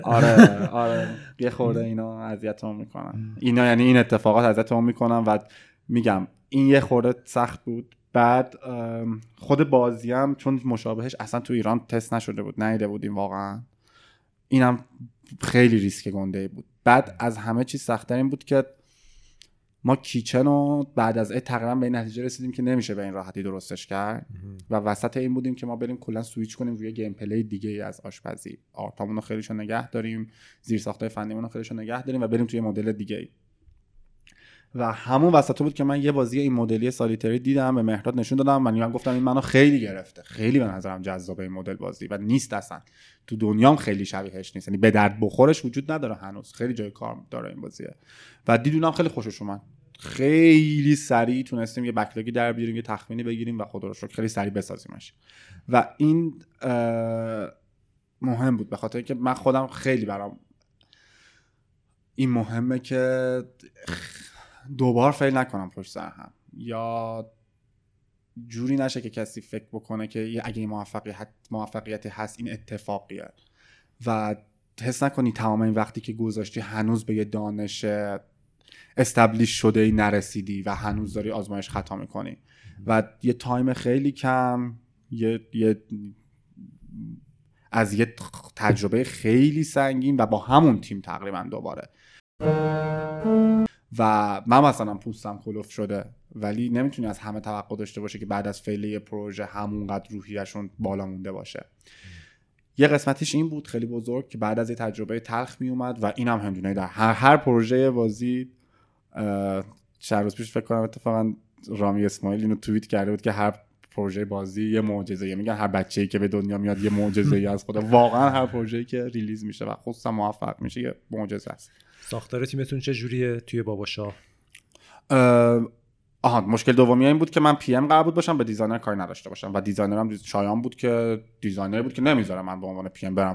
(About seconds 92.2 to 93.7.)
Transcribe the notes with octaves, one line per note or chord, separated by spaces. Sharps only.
D#3
A3